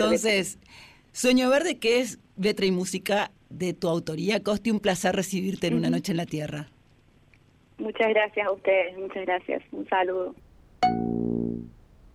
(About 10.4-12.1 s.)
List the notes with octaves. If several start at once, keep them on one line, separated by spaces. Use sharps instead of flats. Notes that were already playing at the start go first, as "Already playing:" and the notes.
A#1 F#5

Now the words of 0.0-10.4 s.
entonces Sueño Verde, que es letra y música de tu autoría. Costi, un placer recibirte en Una. Noche en la Tierra. Muchas gracias a ustedes, muchas gracias, un saludo.